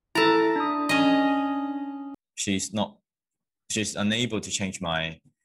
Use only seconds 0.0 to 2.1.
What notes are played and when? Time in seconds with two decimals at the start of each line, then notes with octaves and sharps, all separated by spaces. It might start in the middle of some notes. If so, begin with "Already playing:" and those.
0.15 E4 A4 A5 A#5
0.56 D4 D#6
0.89 C#4 D#5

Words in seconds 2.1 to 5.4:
she's not, she's unable to change my